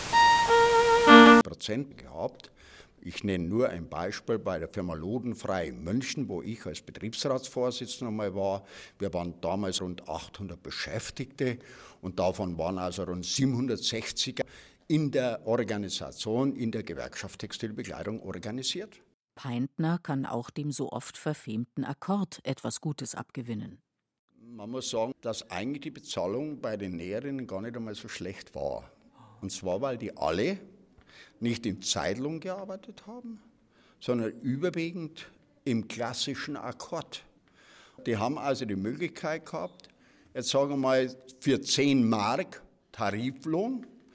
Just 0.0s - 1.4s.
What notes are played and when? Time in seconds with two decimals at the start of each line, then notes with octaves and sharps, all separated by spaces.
0.13 A#5
0.48 A#4
1.07 A#3 D4